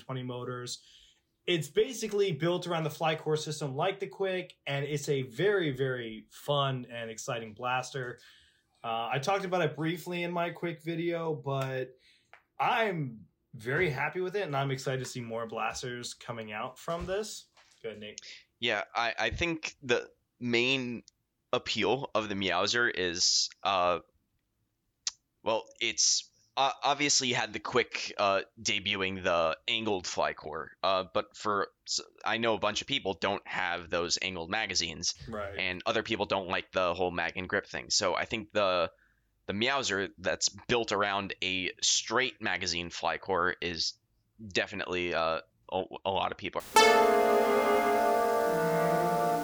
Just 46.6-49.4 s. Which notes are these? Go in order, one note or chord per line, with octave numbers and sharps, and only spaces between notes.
A3 A#3 C4 D4 G#4 A4
E3 F3